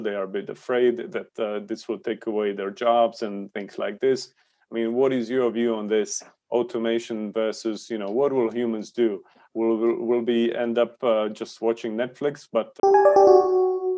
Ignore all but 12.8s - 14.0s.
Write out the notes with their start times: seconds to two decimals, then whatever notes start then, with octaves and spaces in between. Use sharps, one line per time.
12.83 G4
12.94 G#5
13.05 D5
13.16 G4
13.27 F#4